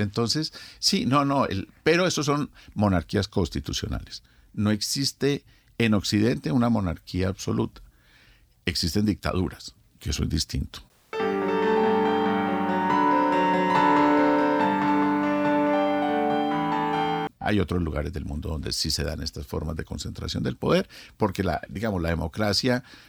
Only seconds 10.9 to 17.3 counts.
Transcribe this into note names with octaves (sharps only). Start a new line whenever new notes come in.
A4
G2 G4
F#3
A4
A3
A5
G5
G2
G1 G5
G2
F#3
F#3
D3 B5
C4
F#3
F#3
B5
D3 A5
D3
C4
C4
G2 A5
D3
A5
D3
D4
D3 A5
D4
G5
D4
F#5
A3
D3 G5
E2 B5
E2 A5
E2 G5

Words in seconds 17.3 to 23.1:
Hay otros lugares del mundo donde sí se dan estas formas de concentración del poder, porque la, digamos, la democracia